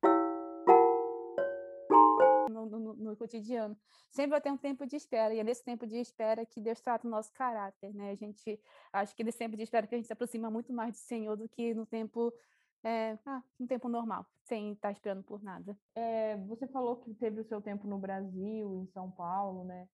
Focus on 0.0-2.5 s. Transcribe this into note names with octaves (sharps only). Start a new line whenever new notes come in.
E4 G4 C#5 F5 G5 E6
F4 G4 A#4 F#5 G5 A5
C#5
D#4 G4 A4 G#5 A#5 C6
A4 C5 G#5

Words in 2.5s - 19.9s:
No, no, no, cotidiano, sempre vai ter um tempo de espera e é nesse tempo de espera que Deus trata o nosso caráter, né? A gente acho que nesse tempo de espera que a gente se aproxima muito mais do Senhor do que no tempo é, ah, um tempo normal, sem estar esperando por nada. É, você falou que teve o seu tempo no Brasil, em São Paulo, né?